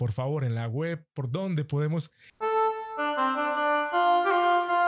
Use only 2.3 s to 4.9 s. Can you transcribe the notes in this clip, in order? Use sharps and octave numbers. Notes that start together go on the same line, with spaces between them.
A4
D4
C4
D4
D4
F4
G4
F4
F4